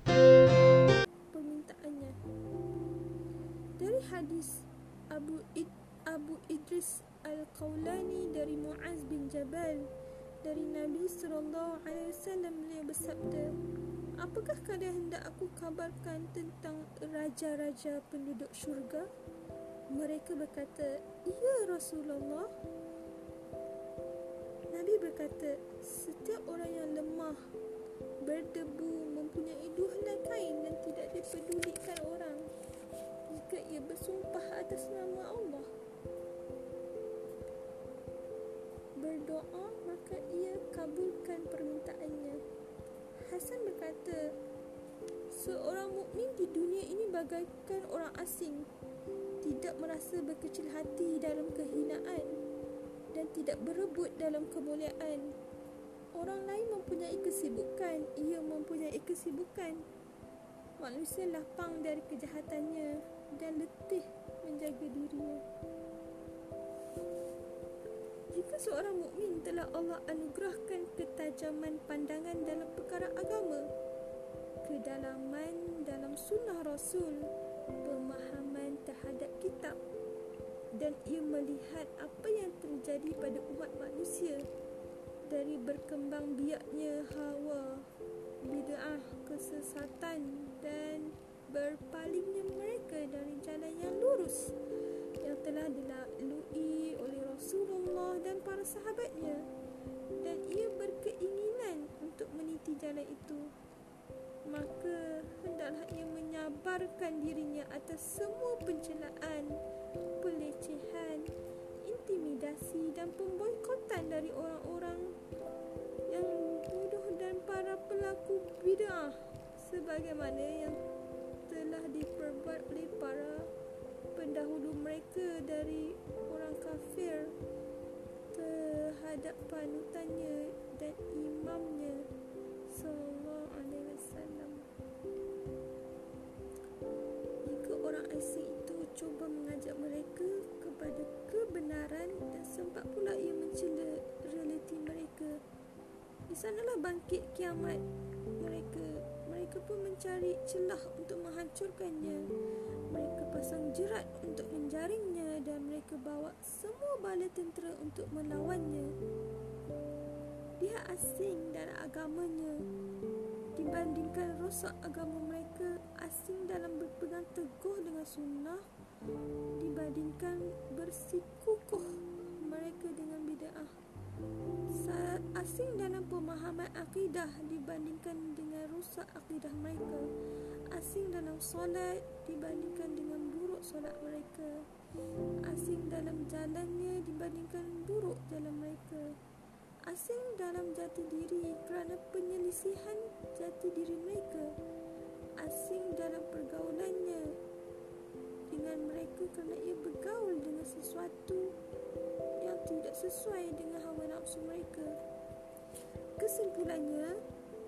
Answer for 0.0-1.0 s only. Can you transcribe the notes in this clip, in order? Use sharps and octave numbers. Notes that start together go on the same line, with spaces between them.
C3 F3 C4 F4 C5
C3 F3 C4 F4 C5
A#3 G4 A#4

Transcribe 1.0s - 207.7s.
permintaannya dari hadis Abu Id, Abu Idris Al-Qawlani dari Muaz bin Jabal dari Nabi sallallahu alaihi wasallam beliau bersabda Apakah kalian hendak aku kabarkan tentang raja-raja penduduk syurga? Mereka berkata, Ya Rasulullah. Nabi berkata, setiap orang yang lemah, berdebu, mempunyai dua helai kain dan tidak dipedulikan orang jika ia bersumpah atas nama Allah. Berdoa, maka ia kabulkan permintaannya. Hasan berkata, seorang mukmin di dunia ini bagaikan orang asing, tidak merasa berkecil hati dalam kehinaan dan tidak berebut dalam kemuliaan. Orang lain mempunyai kesibukan, ia mempunyai kesibukan. Manusia lapang dari kejahatannya dan letih menjaga dirinya. Jika seorang mukmin telah Allah anugerahkan ketajaman pandangan dalam perkara agama, kedalaman dalam sunnah Rasul, pemahaman terhadap kitab dan ia melihat apa yang terjadi pada umat manusia dari berkembang biaknya hawa, bid'ah, kesesatan dan berpalingnya mereka dari jalan yang lurus yang telah dilalui oleh Rasulullah dan para sahabatnya. Dan ia berkeinginan untuk meniti jalan itu. Maka hendaklah ia menyabarkan dirinya atas semua pencelaan pelecehan, intimidasi dan pemboikotan dari orang-orang yang bodoh dan para pelaku bid'ah sebagaimana yang telah diperbuat oleh para pendahulu mereka dari orang kafir terhadap panutannya dan imamnya sallallahu alaihi wasallam. Jika orang asing cuba mengajak mereka kepada kebenaran dan sempat pula ia mencela realiti mereka. Di sanalah bangkit kiamat mereka. Mereka pun mencari celah untuk menghancurkannya. Mereka pasang jerat untuk menjaringnya dan mereka bawa semua bala tentera untuk melawannya. Dia asing dalam agamanya dibandingkan rosak agama mereka asing dalam berpegang teguh dengan sunnah dibandingkan bersikukuh mereka dengan bid'ah. Asing dalam pemahaman akidah dibandingkan dengan rusak akidah mereka. Asing dalam solat dibandingkan dengan buruk solat mereka. Asing dalam jalannya dibandingkan buruk jalan mereka. Asing dalam jati diri kerana penyelisihan jati diri mereka. Asing dalam pergaulannya dengan mereka kerana ia bergaul dengan sesuatu yang tidak sesuai dengan hawa nafsu mereka. Kesimpulannya,